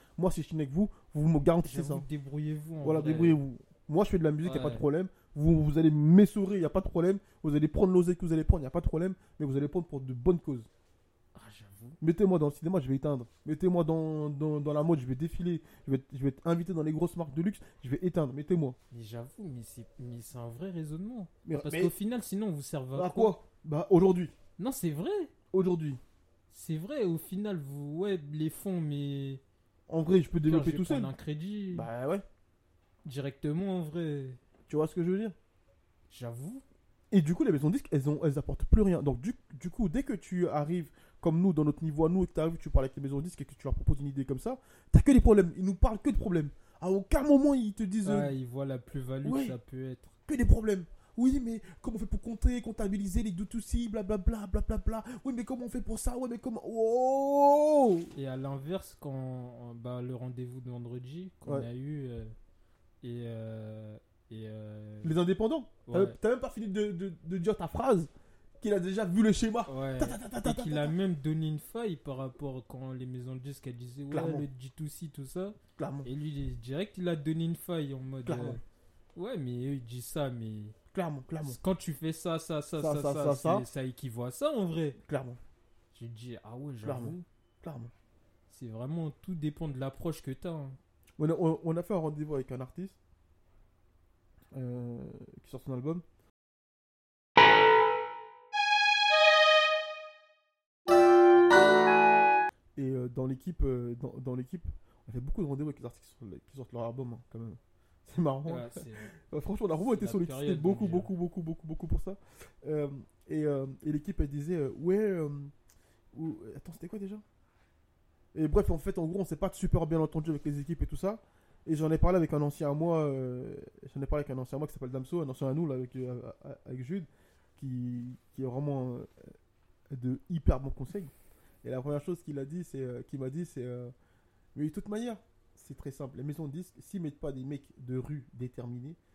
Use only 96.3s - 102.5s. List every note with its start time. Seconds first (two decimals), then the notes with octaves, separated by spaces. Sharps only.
97.37 A4 B4 G#5 A#5 B5
98.51 G#5
99.09 D#5
100.88 F4 D5 E5 G5
101.51 E3 A3 D4 F#4 A#5 B5 F#6
101.87 G#5